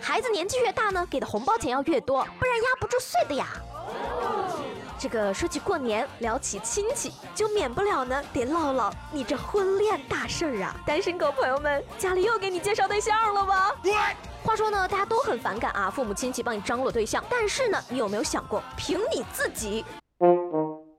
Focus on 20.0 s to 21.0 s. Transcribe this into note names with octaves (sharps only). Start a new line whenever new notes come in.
F3
D#3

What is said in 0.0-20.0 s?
孩子年纪越大呢，给的红包钱要越多，不然压不住岁的呀。这个说起过年，聊起亲戚，就免不了呢，得唠唠你这婚恋大事儿啊！单身狗朋友们，家里又给你介绍对象了吗？话说呢，大家都很反感啊，父母亲戚帮你张罗对象，但是呢，你有没有想过，凭你自己